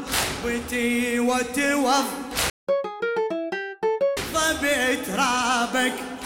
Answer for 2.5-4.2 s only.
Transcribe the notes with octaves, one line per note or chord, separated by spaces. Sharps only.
C#5
G#4
A#4
A4
E4
G4
A4
C#5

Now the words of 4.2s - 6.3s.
بترابك